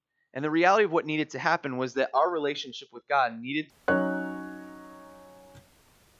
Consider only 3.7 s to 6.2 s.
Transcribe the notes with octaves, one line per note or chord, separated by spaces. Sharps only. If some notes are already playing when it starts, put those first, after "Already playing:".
F#3 C#4 D#4 C#5 F#6